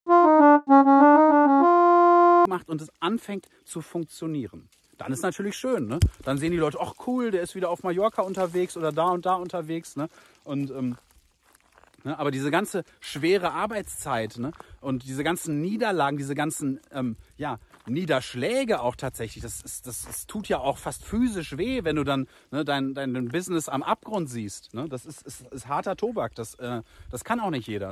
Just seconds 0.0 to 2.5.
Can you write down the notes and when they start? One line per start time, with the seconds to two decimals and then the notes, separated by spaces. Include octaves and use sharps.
0.09 F4
0.24 D#4
0.39 D4
0.70 C#4
0.85 C#4
1.00 D4
1.15 D#4
1.29 D4
1.45 C#4
1.61 F4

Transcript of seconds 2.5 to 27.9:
macht und es anfängt zu funktionieren. Dann ist natürlich schön, ne? Dann sehen die Leute, ach cool, der ist wieder auf Mallorca unterwegs oder da und da unterwegs, ne? Und ähm, Ne? Aber diese ganze schwere Arbeitszeit ne? und diese ganzen Niederlagen, diese ganzen ähm, ja, Niederschläge auch tatsächlich, das, ist, das, das tut ja auch fast physisch weh, wenn du dann ne, dein, dein Business am Abgrund siehst. Ne? Das ist, ist, ist harter Tobak, das, äh, das kann auch nicht jeder.